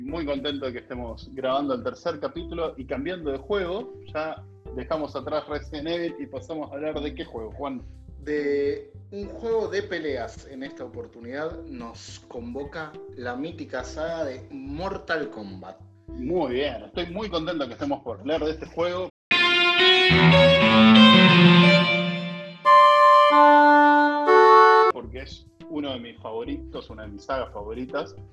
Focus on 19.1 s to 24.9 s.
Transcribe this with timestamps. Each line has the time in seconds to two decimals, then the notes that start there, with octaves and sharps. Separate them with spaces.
19.32 F4
19.80 F#4
20.10 E2
20.33 C#5
20.62 A2
20.96 C5
21.14 F#3
21.28 F3
21.45 F3
21.63 D5
22.65 D5 C6
23.31 D4
24.27 F#4 A4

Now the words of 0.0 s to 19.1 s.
muy contento de que estemos grabando el tercer capítulo y cambiando de juego. Ya dejamos atrás Resident Evil y pasamos a hablar de qué juego, Juan. De un juego de peleas en esta oportunidad nos convoca la mítica saga de Mortal Kombat. Muy bien, estoy muy contento que estemos por hablar de este juego